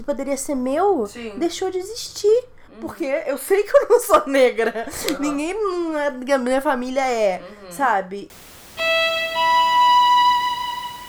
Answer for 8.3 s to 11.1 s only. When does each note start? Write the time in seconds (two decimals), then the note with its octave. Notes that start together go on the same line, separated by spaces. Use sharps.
8.79 E5
9.36 B5